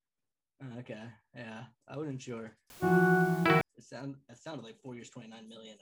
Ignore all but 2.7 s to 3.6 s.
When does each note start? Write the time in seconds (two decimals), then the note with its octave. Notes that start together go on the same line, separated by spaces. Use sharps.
2.82 E3 F3 F#4
3.46 D#3 E4 F#4